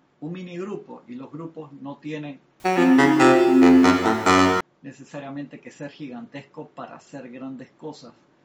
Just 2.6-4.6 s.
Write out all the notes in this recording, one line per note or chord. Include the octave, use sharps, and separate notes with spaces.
F#3
F3 C4
C#3 D#4
C3 F4
F#4
C4
F2
F#2
A2
F#2